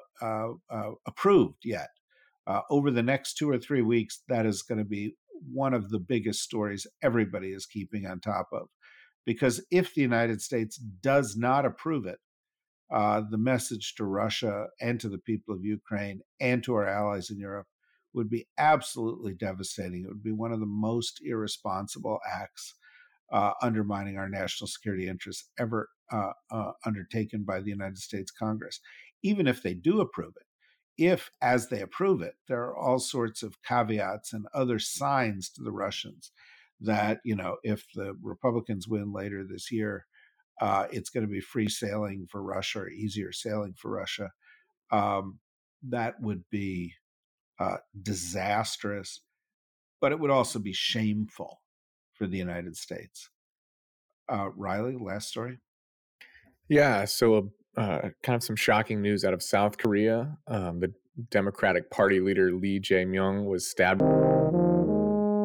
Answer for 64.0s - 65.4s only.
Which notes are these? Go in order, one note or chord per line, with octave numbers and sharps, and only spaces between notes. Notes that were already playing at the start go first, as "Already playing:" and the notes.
Already playing: C2 C3 D#3 C4
D#2 D#3 F3
G#3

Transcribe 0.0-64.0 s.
approved yet. over the next two or three weeks, that is going to be one of the biggest stories everybody is keeping on top of. Because if the United States does not approve it, uh, the message to Russia and to the people of Ukraine and to our allies in Europe would be absolutely devastating. It would be one of the most irresponsible acts uh, undermining our national security interests ever uh, uh undertaken by the United States Congress. Even if they do approve it, if, as they approve it, there are all sorts of caveats and other signs to the Russians that, you know, if the Republicans win later this year, uh, it's going to be free sailing for Russia or easier sailing for Russia. Um, that would be uh, disastrous, but it would also be shameful for the United States. Uh, Riley, last story. Yeah, so uh, kind of some shocking news out of South Korea. Um, the Democratic Party leader Lee Jae-myung was stabbed